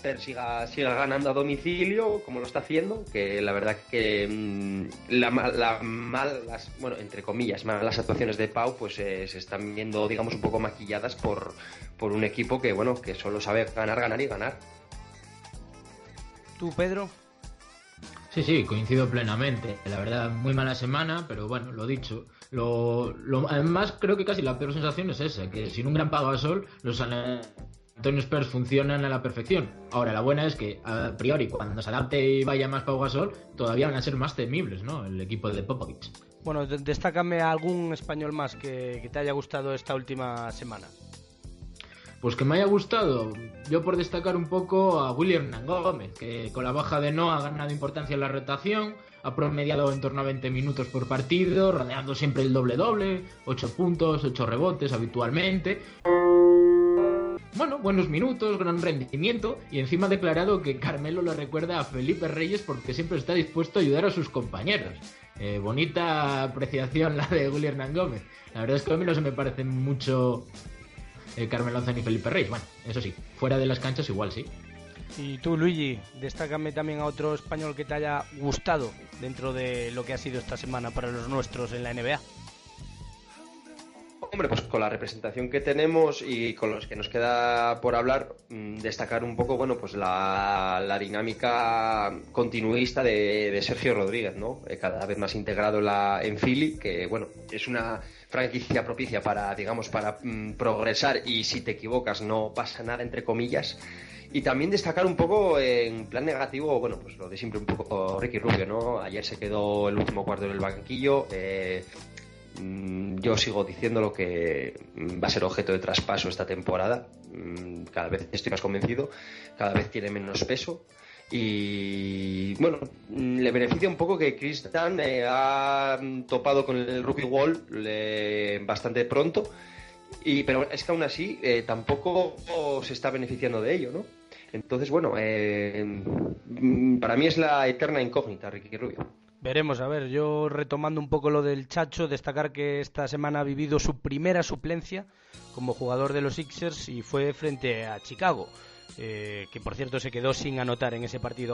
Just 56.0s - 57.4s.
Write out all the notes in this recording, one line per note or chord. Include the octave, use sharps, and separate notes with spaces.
F3
G3